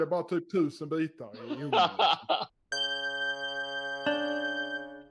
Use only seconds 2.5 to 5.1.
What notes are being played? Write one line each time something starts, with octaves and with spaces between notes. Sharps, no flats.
C#3 G6
D4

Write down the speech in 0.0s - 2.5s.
det bara typ tusen bitar i.